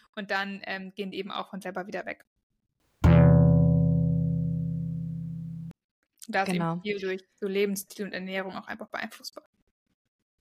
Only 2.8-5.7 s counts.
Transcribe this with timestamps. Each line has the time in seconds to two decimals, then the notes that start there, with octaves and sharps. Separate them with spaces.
3.04 E2 C3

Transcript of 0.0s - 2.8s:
und dann ähm, gehen die eben auch von selber wieder weg.